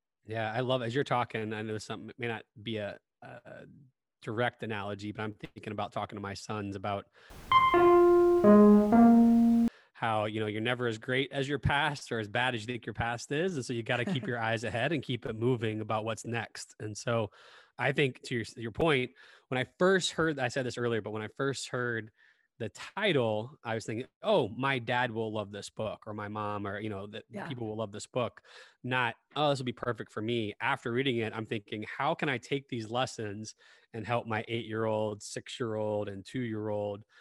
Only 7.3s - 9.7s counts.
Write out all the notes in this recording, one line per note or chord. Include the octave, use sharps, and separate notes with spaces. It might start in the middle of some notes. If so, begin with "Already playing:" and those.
C6
F4
G#3
A#3